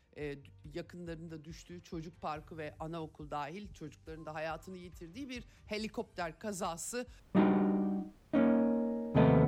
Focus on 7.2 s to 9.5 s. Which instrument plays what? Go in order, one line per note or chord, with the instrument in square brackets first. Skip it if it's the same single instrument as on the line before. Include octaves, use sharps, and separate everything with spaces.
[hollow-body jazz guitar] G3 D4 D#4 F#4 G4
A#3 C#4 D#4
D#2 C3 F3 A3 B3 D#5